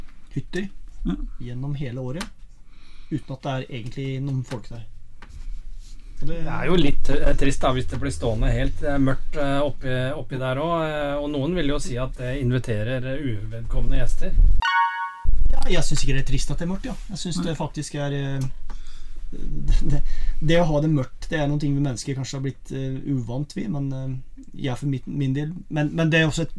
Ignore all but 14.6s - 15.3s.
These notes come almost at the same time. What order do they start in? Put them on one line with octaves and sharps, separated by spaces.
A#5 F#6 C#6 G#6